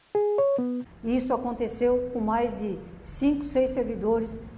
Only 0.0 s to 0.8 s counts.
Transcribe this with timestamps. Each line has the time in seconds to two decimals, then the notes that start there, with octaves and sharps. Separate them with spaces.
0.15 G#4
0.38 C#5
0.58 B3